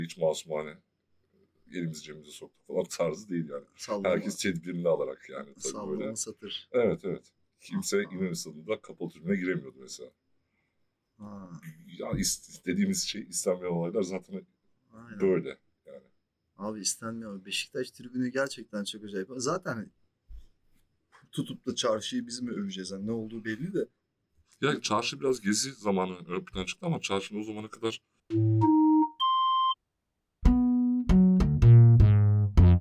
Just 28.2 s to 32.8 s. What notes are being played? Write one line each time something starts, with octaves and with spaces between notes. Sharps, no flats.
A2
D#4
C6
B3
F#3
D2
A#2
G#2
F2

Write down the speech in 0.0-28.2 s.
hiç masumane elimizi cebimize soktuk falan tarzı değil yani. Sallama. Herkes tedbirini alarak yani tabii Sallama böyle. satır. Evet evet. Kimse İnönü stadında kapalı tribüne giremiyordu mesela. Ha, Ya ist- dediğimiz şey istenmeyen olaylar zaten aynen. böyle. Yani Abi istenmiyor. Beşiktaş tribünü gerçekten çok acayip. Zaten tutup da çarşıyı biz mi öveceğiz? Yani ne olduğu belli de. Ya çarşı biraz gezi zamanı ön plana çıktı ama çarşının o zamana kadar